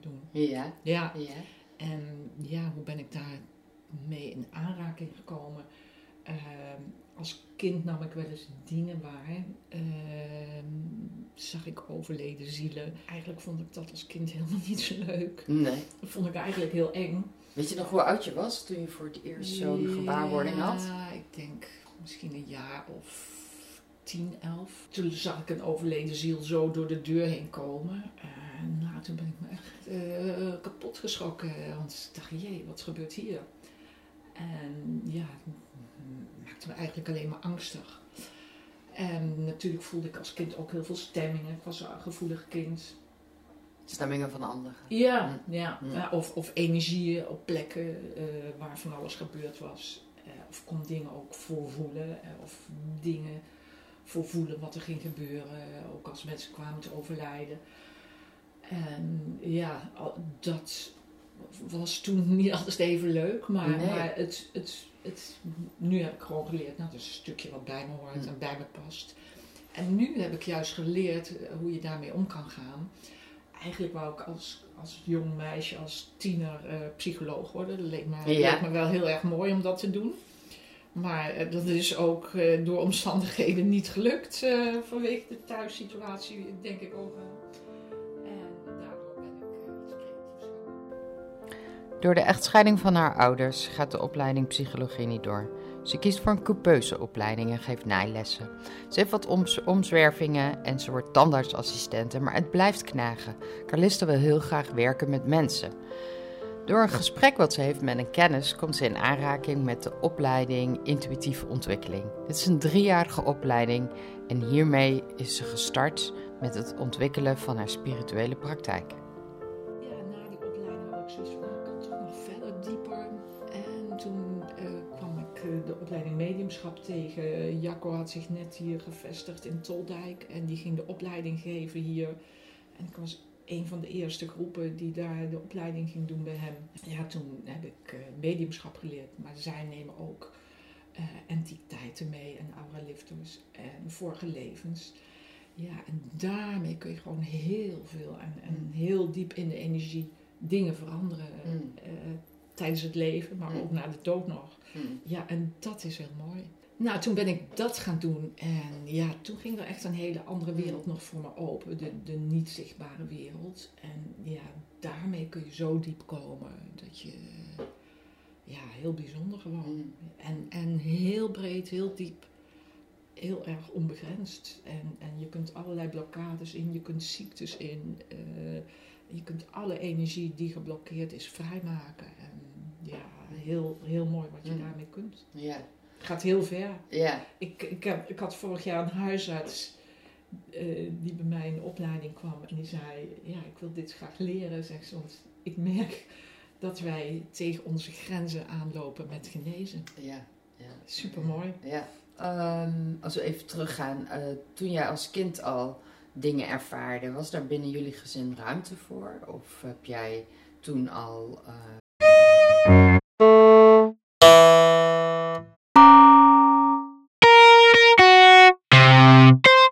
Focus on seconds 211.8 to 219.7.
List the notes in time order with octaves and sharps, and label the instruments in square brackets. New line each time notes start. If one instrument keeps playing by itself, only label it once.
[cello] D#5
F#2
[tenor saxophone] A3
[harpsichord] E3
[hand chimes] C#4 A#5 D6
[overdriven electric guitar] A#4
A#4
F#4
C3
C5